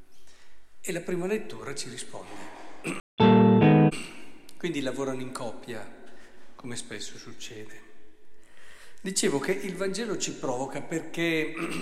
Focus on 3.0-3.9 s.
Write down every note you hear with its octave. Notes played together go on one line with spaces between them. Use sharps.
A#2 G3 A#3 A4
D#3 G#3 B3